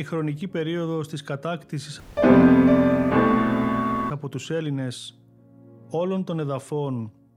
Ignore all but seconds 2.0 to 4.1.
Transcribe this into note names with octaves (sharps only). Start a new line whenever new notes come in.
D5
F2 C3 G3 B3 C5
D5
C2 B2 A3 C4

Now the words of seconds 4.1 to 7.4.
από τους Έλληνες όλων των εδαφών